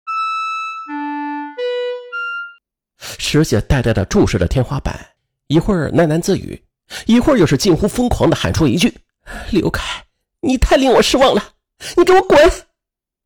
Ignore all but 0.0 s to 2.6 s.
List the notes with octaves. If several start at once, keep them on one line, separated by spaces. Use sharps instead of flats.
E6
D4
B4
F6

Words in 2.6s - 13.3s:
石姐呆呆的注视着天花板，一会儿喃喃自语，一会儿又是近乎疯狂的喊出一句：“刘凯，你太令我失望了，你给我滚！”